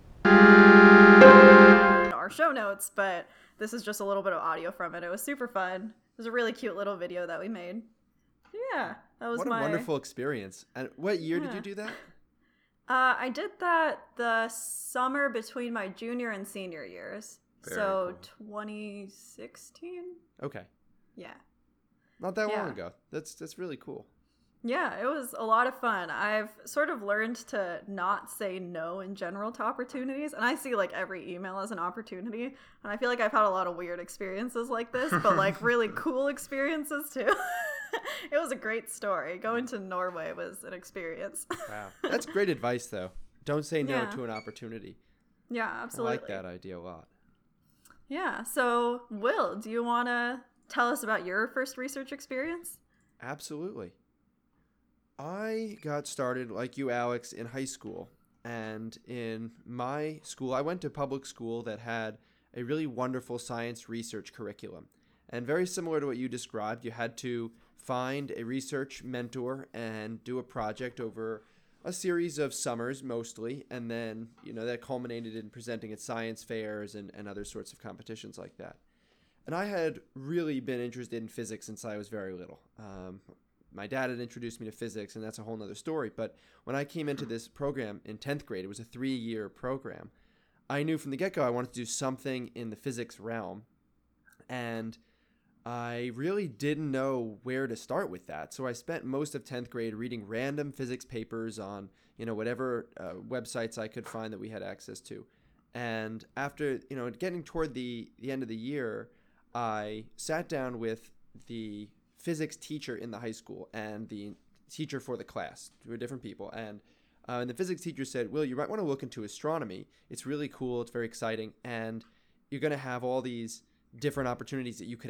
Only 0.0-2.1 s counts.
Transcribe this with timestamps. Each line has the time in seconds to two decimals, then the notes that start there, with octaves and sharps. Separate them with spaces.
0.25 G3 G#3 F4
1.21 C5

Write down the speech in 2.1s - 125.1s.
our show notes. But this is just a little bit of audio from it. It was super fun. It was a really cute little video that we made. Yeah, that was What a my. wonderful experience. And what year did you do that? Uh, I did that the summer between my junior and senior years. Very so cool. 2016. Okay. Yeah. Not that long ago. That's that's really cool. Yeah, it was a lot of fun. I've sort of learned to not say no in general to opportunities, and I see like every email as an opportunity. And I feel like I've had a lot of weird experiences like this, but like really cool experiences too. it was a great story. Going to Norway was an experience. Wow. That's great advice though. Don't say no Yeah. to an opportunity. yeah, absolutely. I like that idea a lot. Yeah. So, Will, do you want to tell us about your first research experience? Absolutely. I got started like you, Alex, in high school. And in my school, I went to public school that had a really wonderful science research curriculum. And very similar to what you described, you had to find a research mentor and do a project over a series of summers mostly. And then, you know, that culminated in presenting at science fairs and, and other sorts of competitions like that. And I had really been interested in physics since I was very little. Um, my dad had introduced me to physics, and that's a whole nother story. But when I came into this program in 10th grade, it was a three year program. I knew from the get go I wanted to do something in the physics realm. And I really didn't know where to start with that. So I spent most of 10th grade reading random physics papers on, you know, whatever uh, websites I could find that we had access to. And after, you know, getting toward the, the end of the year, I sat down with the physics teacher in the high school and the teacher for the class. Two different people. And, uh, and the physics teacher said, Will, you might want to look into astronomy. It's really cool. It's very exciting. And you're going to have all these different opportunities that you could